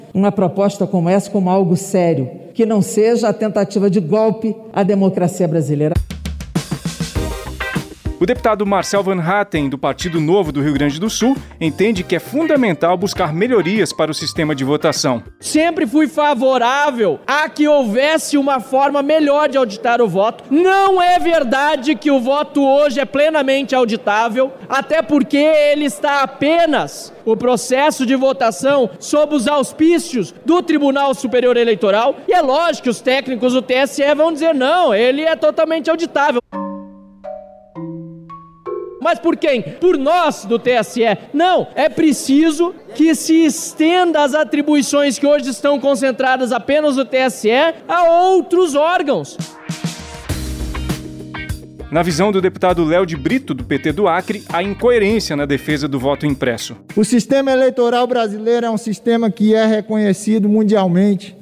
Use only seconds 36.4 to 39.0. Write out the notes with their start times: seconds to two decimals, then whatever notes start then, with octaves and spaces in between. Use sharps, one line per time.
36.52 G3 D4 C#5 A#5 C6
37.24 D5 D#5 F#5
37.75 E3 D#4 E4
38.30 C#6
38.66 F4 F#4 G#4 A#4 B4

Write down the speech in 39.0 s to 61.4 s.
Mas por quem? Por nós do TSE. Não, é preciso que se estenda as atribuições que hoje estão concentradas apenas no TSE a outros órgãos. Na visão do deputado Léo de Brito, do PT do Acre, há incoerência na defesa do voto impresso. O sistema eleitoral brasileiro é um sistema que é reconhecido mundialmente.